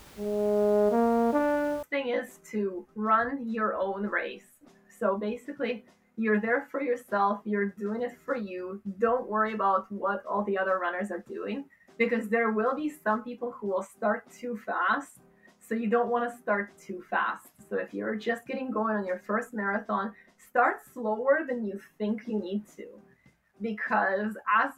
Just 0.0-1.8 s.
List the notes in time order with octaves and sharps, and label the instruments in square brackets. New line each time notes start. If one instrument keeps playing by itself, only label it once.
[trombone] G#3
A#3
D4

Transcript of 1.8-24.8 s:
thing is to run your own race. So basically, you're there for yourself, you're doing it for you. Don't worry about what all the other runners are doing because there will be some people who will start too fast. So you don't want to start too fast. So if you're just getting going on your first marathon, start slower than you think you need to. Because as